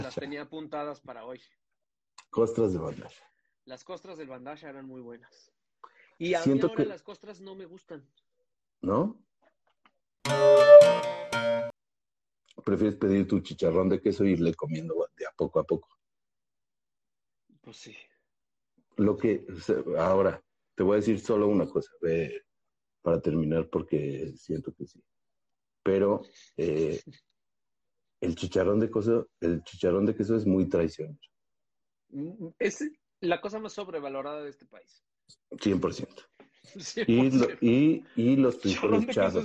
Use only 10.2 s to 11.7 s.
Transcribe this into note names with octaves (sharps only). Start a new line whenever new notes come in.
C#3 D4
D4 A4 D5
F3 A#3 D#4
F3
A#2 A#4